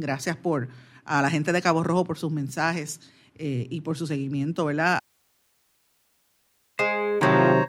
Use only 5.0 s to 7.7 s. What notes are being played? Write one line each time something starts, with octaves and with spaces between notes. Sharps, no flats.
G#3 C5
A2 C3 D#3 F3 F#3 C5 C#5 A#5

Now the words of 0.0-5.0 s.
Gracias por a la gente de Cabo Rojo por sus mensajes eh, y por su seguimiento ¿verdad?